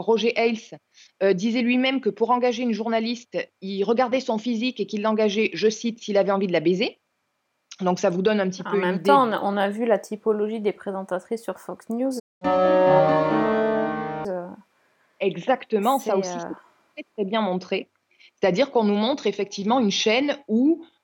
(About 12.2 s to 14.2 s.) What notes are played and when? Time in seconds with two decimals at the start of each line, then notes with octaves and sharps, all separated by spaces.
12.44 F#3 D4
12.65 D#4
12.87 D#3 D4
13.09 D4
13.30 A3 D#4
13.74 D#3